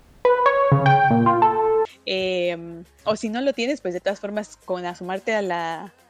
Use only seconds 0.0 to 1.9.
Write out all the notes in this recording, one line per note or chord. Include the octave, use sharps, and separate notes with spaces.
B4
C#5
C#3
G5
A#2
F4
A4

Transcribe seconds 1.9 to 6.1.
em, o si no lo tienes, pues de todas formas con asomarte a la,